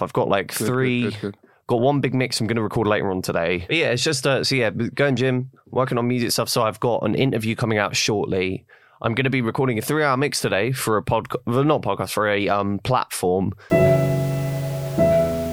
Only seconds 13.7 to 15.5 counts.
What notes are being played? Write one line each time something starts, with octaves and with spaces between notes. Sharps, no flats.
F#2 C#3 E3 E5
E2 E3 E5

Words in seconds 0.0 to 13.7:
I've got like three. good, good, good. Got one big mix I'm going to record later on today. But yeah, it's just uh, so yeah, going gym, working on music stuff. So I've got an interview coming out shortly. I'm going to be recording a three-hour mix today for a podcast, well, not podcast, for a um, platform